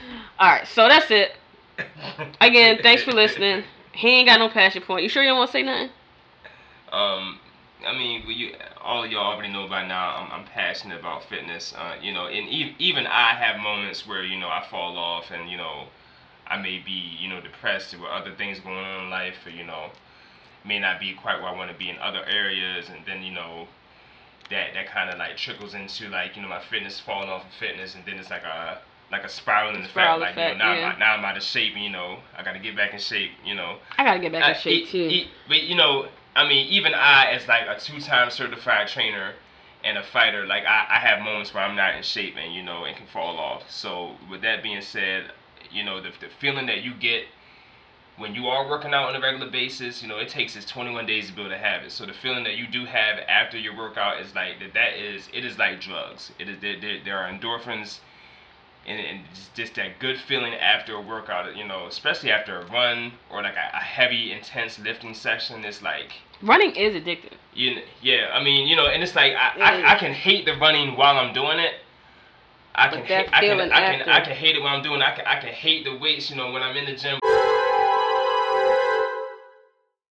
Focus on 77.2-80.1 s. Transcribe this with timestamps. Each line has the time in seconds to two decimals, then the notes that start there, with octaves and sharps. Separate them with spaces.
77.22 G4 A4 B4 C5 G#5 B5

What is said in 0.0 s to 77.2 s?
All right, so that's it. Again, thanks for listening. He ain't got no passion point. You sure you don't want to say nothing? Um, I mean, you all of y'all already know by now. I'm, I'm passionate about fitness. Uh, you know, and even even I have moments where you know I fall off, and you know, I may be you know depressed with other things going on in life, or you know, may not be quite where I want to be in other areas, and then you know, that that kind of like trickles into like you know my fitness falling off of fitness, and then it's like a like a spiral in the fact, like you know, now, yeah. I'm, now I'm out of shape. You know, I got to get back in shape. You know, I got to get back in shape too. but you know, I mean, even I, as like a two-time certified trainer and a fighter, like I, I have moments where I'm not in shape and you know and can fall off. So with that being said, you know the the feeling that you get when you are working out on a regular basis, you know it takes us 21 days to build a habit. So the feeling that you do have after your workout is like that. That is it is like drugs. It is there, there, there are endorphins and, and just, just, that good feeling after a workout, you know, especially after a run or like a, a heavy, intense lifting session. It's like running is addictive. You, yeah, I mean, you know, and it's like I, I, I, can hate the running while I'm doing it. I can, ha- I can, I can, I can hate it when I'm doing. I can, I can hate the weights, you know, when I'm in the gym.